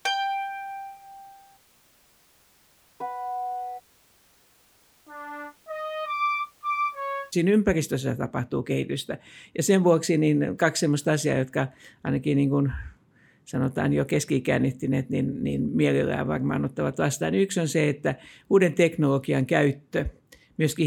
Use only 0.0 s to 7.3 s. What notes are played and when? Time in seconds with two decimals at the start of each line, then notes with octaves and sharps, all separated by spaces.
0.05 G5 G6
3.00 B4 F#5
5.09 D4
5.69 D#5
6.07 D6
6.64 D6
6.95 C#5